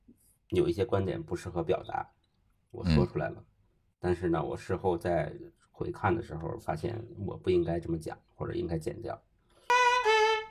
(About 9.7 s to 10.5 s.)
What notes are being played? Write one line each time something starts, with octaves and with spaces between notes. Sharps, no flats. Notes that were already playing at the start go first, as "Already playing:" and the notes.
Already playing: B4
A4